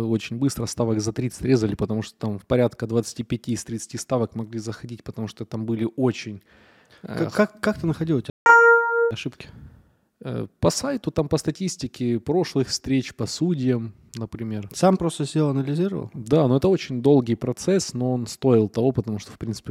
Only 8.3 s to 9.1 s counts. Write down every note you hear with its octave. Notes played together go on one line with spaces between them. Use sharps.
A#4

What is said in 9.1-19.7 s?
ошибки? Э, По сайту, там по статистике прошлых встреч, по судьям, например. Сам просто сел, анализировал? Да, но это очень долгий процесс, но он стоил того, потому что, в принципе,